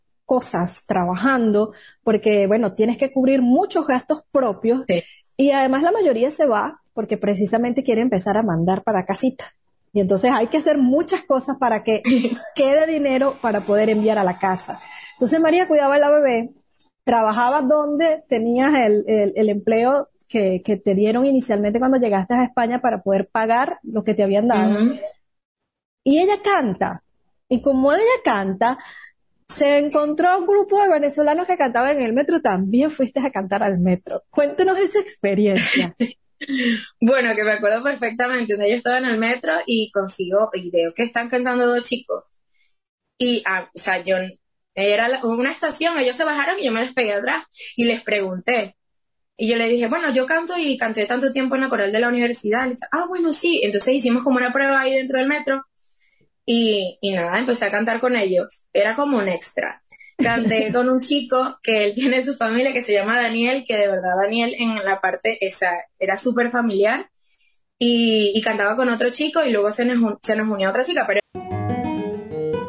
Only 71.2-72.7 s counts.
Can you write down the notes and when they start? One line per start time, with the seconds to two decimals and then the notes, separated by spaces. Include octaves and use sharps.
71.35 F#4
71.51 G#2
71.69 B3
71.84 D#4
71.97 G#3
72.13 A3
72.31 D#3
72.53 B4